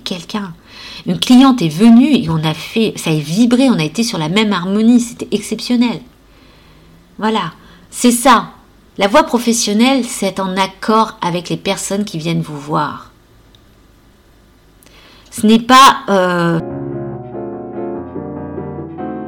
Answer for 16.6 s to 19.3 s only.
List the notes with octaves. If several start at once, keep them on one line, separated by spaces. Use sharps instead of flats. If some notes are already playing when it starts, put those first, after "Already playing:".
Already playing: B2 G#3 C#4 F4
C#2
B2 G#3 C#4 F4
B2
G#3 C#4 F4 A4
B2
G#3 C#4 F4 A4
F2
D3 G3 A#3 D4
F2
D3 G3 A#3 D4
E3
A3 C4 D#4 F#4